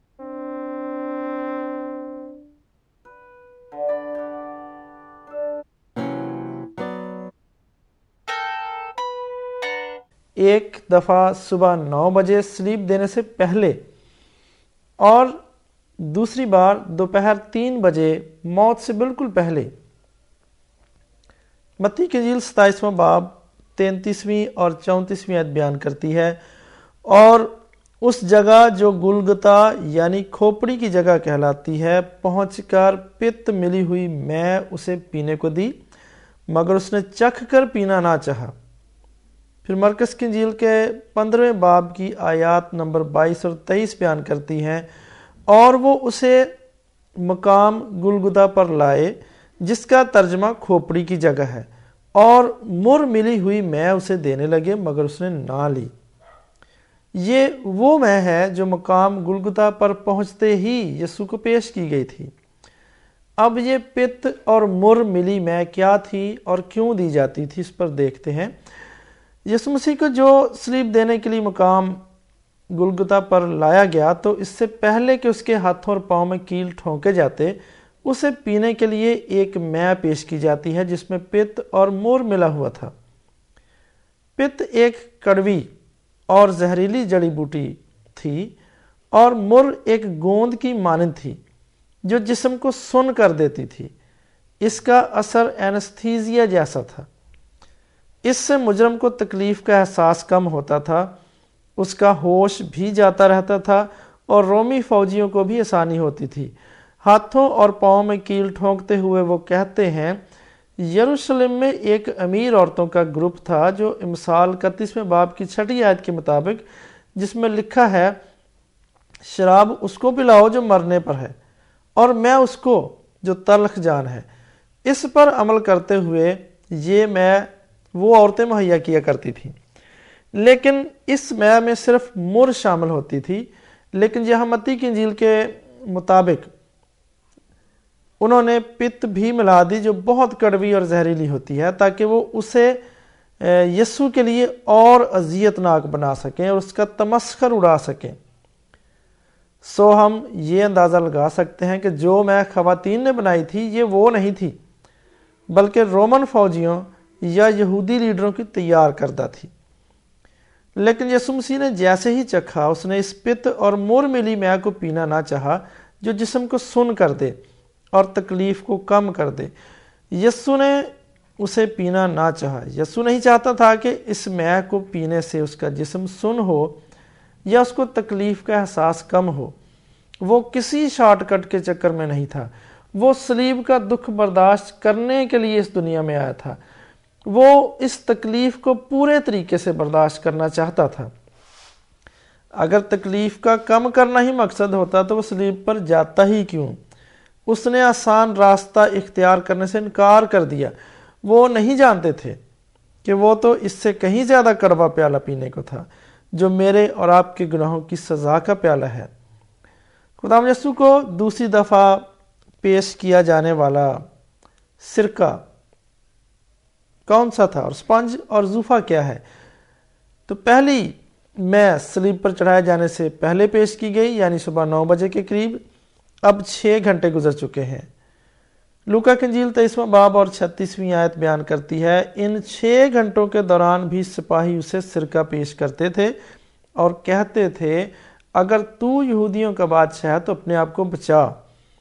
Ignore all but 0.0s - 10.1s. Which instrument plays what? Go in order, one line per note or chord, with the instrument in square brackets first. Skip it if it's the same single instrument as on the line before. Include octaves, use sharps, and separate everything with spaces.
[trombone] C4 [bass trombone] D4
[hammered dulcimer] B4
D3
D5 B5
G4 F#5
D4 A4
[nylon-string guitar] C3 E3 F#3 A#3 C#4
F#3 B3 D5
[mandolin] A4 A#4 G5
[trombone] B4 [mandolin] B5
[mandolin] D4 F#5 A#5